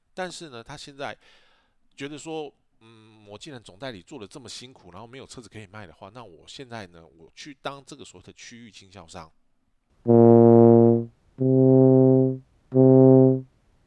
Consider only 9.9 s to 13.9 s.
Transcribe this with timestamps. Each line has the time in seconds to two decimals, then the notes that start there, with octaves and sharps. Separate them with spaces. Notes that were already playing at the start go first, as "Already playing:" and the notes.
10.08 A#2
11.41 C3
12.74 C3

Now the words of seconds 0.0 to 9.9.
但是呢，它现在觉得说。嗯，我既然总代理做的这么辛苦，然后没有车子可以卖的话，那我现在呢，我去当这个所谓的区域经销商，